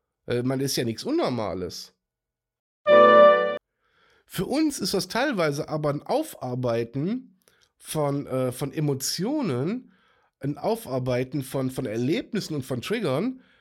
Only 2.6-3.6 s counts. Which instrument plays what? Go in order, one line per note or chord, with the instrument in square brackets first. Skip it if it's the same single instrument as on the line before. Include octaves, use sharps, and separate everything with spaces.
[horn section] A2 F#3 B3 D5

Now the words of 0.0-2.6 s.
Äh, man ist ja nichts Unnormales.